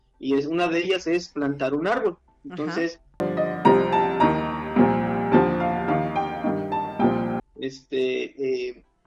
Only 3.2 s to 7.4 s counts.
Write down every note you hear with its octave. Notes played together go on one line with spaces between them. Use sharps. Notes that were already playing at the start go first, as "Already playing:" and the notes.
Already playing: G2 D3 F3 D5
D#5
C2 C3 F3 A#5
A5
D#2 D#3 A#5
C2 A#2 F3
D#2 D3 F3 A5
F5
D#2 D#3 F5
G5
G2 D#3
A5
C2 A#2 F3 G5